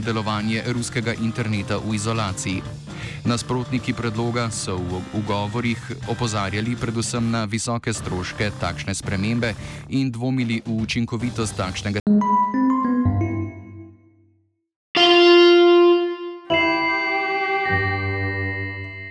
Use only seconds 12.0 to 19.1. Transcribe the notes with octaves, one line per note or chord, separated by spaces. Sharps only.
G#3
B5
C4
C6
B3
G2
E4
F4 F5
E4 G4 C7 E7 F#7
G2 A#6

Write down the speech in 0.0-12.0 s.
delovanje ruskega interneta v izolaciji. Nasprotniki predloga so v ugovorih opozarjali predvsem na visoke stroške takšne spremembe in dvomili v učinkovitost takšnega